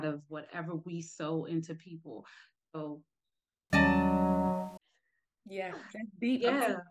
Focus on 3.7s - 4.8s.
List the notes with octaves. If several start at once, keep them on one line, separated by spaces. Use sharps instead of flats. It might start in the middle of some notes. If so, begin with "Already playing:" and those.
D#2 F#3 G3 C#4 D5 D#5 A5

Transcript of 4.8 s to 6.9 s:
yeah, that's deep. Yeah.